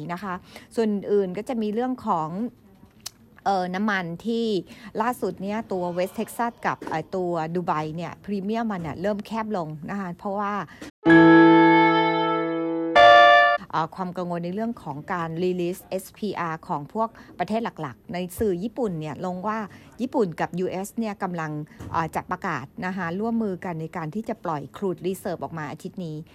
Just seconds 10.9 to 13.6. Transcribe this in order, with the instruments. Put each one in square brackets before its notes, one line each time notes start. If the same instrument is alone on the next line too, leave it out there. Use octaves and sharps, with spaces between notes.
[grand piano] E3 G#6 [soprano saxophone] A4
[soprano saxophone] D5 [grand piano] F5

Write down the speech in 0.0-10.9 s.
นะคะส่วนอื่นก็จะมีเรื่องของเออน้ำมันที่ล่าสุดเนี่ยตัวเวสเท็กซัสกับตัวดูไบเนี่ยพรีเมียมมันเนี่ยเริ่มแคบลงนะคะเพราะว่า